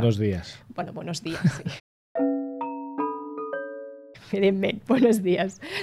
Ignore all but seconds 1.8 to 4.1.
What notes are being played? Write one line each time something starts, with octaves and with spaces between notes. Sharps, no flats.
C#4 B4 E5
A#5
D4 A4 B5
A4
C#5